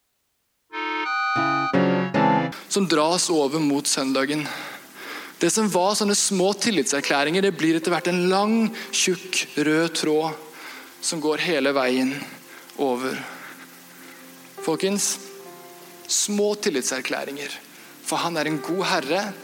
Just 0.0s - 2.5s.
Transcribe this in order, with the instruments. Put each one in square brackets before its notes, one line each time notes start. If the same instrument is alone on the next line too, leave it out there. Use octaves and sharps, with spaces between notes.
[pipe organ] D#4 F4 A4
G5 D#6 F#6
[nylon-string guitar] C#3 E4
[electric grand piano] C#3 F#3 [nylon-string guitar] F3 C#4 D4 [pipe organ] C#5
[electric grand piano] C#3 E3 C4 [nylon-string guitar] G#3 C#5 A5 [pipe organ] D5 F5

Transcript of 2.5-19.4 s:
som dras over mot søndagen. Det som var sånne små tillitserklæringer, det blir etter hvert en lang, tjukk, rød tråd som går hele veien over. Folkens, små tillitserklæringer. For han er en god herre